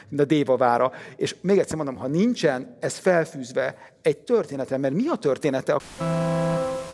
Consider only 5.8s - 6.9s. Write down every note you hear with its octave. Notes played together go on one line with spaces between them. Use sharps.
E3 C4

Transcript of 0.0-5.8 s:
mint a Déva vára. És még egyszer mondom, ha nincsen ez felfűzve egy története, mert mi a története a